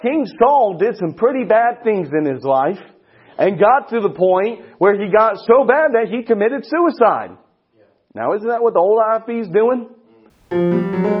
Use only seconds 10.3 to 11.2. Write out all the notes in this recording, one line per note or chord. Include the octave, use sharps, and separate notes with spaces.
F3
G3
F#3
G#3